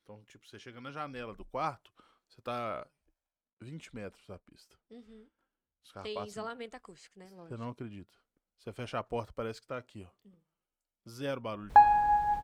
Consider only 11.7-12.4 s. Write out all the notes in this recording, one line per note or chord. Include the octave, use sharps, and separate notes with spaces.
G#5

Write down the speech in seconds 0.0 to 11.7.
Então, tipo, você chega na janela do quarto, você tá 20 metros da pista. Uhum. Tem passam isolamento acústico, né? você Lógico. não acredita. Você fecha a porta, parece que tá aqui, ó. Hum. Zero barulho